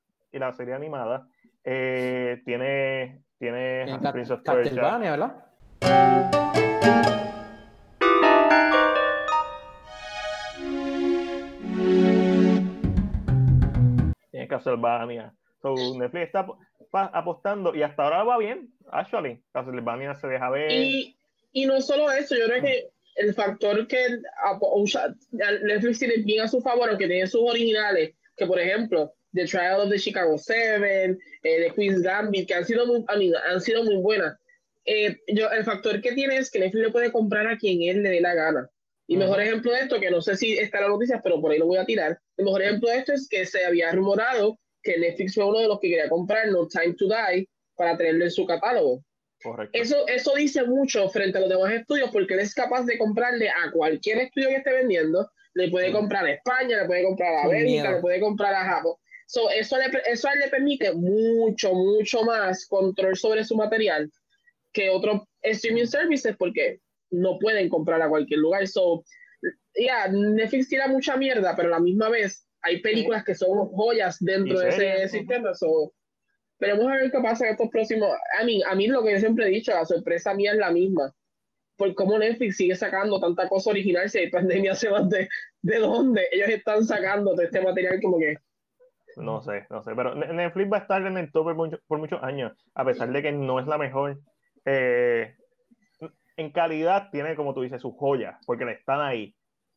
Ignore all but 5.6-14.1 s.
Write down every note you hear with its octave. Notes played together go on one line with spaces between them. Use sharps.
C3 F#3 C4
D4
E4 F#4 A4
G3 A#3 G#4
G#4 D#5
E4 F4 G4 B4 D6 D#6
D4 D#4 D#5 E5 G#5 A5
D#4 G5 F#6 G#6 C7
B4 C5 D#5 C#6 D6
D5
A#5 D#6
D#5 F#5 G#5
C#4 F4
F#3 A3 C#4 F#4
F#2
G#3
A3
C3
E1
C#3
B2
D#2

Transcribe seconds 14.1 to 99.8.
Tiene Castlevania. So, Netflix está apostando y hasta ahora va bien, actually. Castlevania se deja ver. Y, y no solo eso, yo creo que el factor que Netflix tiene bien a su favor, aunque tiene sus originales, que por ejemplo, The Trial of the Chicago Seven, eh, The Queen's Gambit, que han sido muy, han sido muy buenas. Eh, yo, el factor que tiene es que Netflix le puede comprar a quien él le dé la gana. Y mejor ejemplo de esto, que no sé si está en las noticias, pero por ahí lo voy a tirar. El mejor ejemplo de esto es que se había rumorado que Netflix fue uno de los que quería comprar No Time to Die para tenerlo en su catálogo. Eso, eso dice mucho frente a los demás estudios porque él es capaz de comprarle a cualquier estudio que esté vendiendo, le puede comprar a España, le puede comprar a Bélgica, le puede comprar a Japón. So, eso, le, eso le permite mucho, mucho más control sobre su material que otros streaming services porque no pueden comprar a cualquier lugar. So, ya, Netflix tira mucha mierda, pero a la misma vez hay películas que son joyas dentro de ese sistema. So, veremos a ver qué pasa en estos próximos. A mí, a mí lo que yo siempre he dicho, la sorpresa mía es la misma. Por cómo Netflix sigue sacando tanta cosa original si hay pandemia se de, de dónde ellos están sacando de este material como que no sé, no sé, pero Netflix va a estar en el tope por, por muchos años, a pesar de que no es la mejor. Eh, en calidad tiene, como tú dices, sus joyas, porque le están ahí.